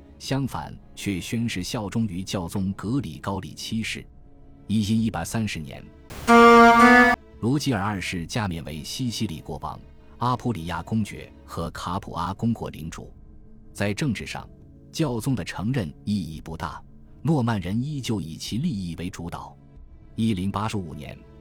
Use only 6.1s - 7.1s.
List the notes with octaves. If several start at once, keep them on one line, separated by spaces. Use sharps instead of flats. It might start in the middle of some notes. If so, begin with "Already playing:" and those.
A#3
B3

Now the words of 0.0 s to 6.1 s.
相反却宣誓效忠于教宗格里高利七世。一因一百三十年，